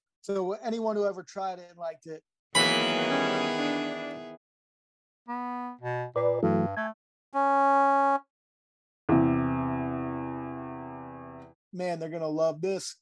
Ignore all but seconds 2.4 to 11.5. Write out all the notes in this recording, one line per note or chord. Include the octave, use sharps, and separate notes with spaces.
D#3 E3 F#3 A#3 B3 G#4 B5
G3 C#4
D4
B3
B2
A#2 B4 D5
G2 E3 F#3 A3
A3 G#5
C#4
E2 C3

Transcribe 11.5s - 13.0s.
man, they're gonna love this.